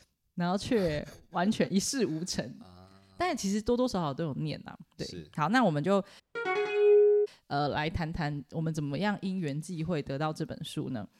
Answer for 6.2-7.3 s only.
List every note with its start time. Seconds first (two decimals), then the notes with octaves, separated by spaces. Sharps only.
6.35 A#4
6.45 F#4
6.55 G#4
6.65 G#4